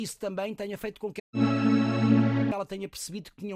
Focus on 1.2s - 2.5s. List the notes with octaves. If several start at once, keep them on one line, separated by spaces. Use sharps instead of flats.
A#2 A3 C#4 E6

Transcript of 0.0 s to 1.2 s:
isso também tenha feito com que